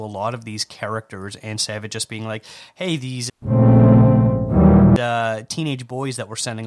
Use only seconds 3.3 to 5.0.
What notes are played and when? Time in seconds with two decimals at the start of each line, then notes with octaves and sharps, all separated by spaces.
3.44 A#1 G#2 C#3 A3 C4
4.50 D#2 A#2 D#3 E3 F#3 G3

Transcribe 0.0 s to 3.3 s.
a lot of these characters instead of it just being like, hey, these